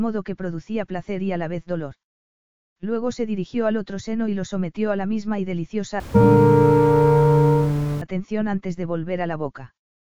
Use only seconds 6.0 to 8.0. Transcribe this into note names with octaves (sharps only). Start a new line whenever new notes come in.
A#2 D3 G3 G#3 A#4